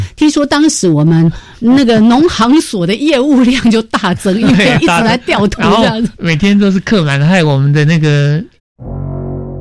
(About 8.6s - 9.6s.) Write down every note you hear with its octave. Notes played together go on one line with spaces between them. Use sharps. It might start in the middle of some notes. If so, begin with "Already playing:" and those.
F#1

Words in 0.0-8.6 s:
听说当时我们那个农行所的业务量就大增，因为一直来调图这样子，每天都是客满，害我们的那个。